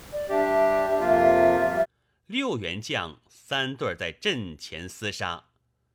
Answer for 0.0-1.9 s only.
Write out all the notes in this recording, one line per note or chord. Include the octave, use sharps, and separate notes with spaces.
D5
G3 D4 G4 E5
F2 C3 F3 A#3 F4
G3